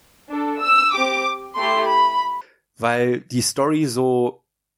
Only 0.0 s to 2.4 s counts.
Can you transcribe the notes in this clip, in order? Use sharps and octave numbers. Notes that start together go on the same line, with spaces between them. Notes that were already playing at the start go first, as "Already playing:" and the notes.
D4 A4
E6
C4 G4 D6
A3 E4 G4 C6
B5